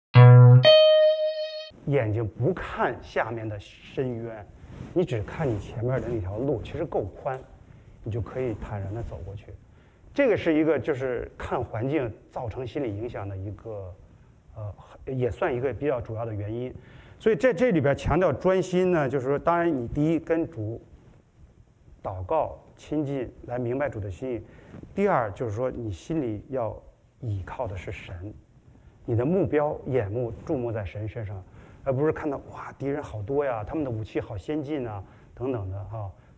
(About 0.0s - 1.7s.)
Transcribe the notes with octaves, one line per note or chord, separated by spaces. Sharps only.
B2
D#5